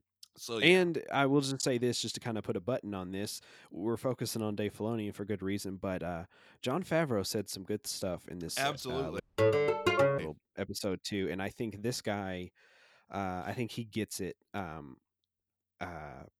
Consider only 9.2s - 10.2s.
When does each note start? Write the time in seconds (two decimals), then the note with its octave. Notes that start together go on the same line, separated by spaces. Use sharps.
9.38 A2
9.53 D3
9.68 A4
9.87 F4
9.99 C#3